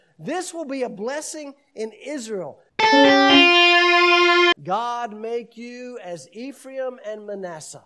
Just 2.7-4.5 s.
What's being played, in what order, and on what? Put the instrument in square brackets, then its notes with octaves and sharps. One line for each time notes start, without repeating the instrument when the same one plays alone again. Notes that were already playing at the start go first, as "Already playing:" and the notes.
[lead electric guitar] A4
[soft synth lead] C#4
[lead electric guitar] G4
F4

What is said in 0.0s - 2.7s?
This will be a blessing in Israel.